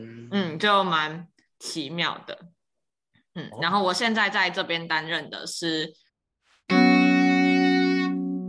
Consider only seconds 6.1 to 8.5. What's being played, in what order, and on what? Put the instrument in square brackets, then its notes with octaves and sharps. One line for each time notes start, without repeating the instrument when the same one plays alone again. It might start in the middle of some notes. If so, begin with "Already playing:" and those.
[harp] F#3 B3 [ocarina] C#4 [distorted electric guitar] F#4